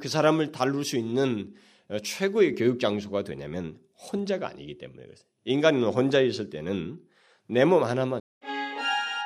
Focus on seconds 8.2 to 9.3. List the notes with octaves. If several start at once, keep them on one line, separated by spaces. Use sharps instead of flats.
C#4 G#4
G5 G#5 A#5 F6